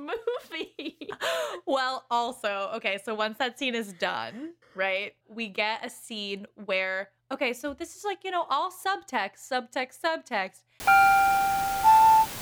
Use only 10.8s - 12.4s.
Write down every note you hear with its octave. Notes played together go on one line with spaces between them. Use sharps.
G5 F6
A5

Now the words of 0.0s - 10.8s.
movie? Well, also, okay, so once that scene is done, right, we get a scene where, okay, so this is like, you know, all subtext, subtext, subtext.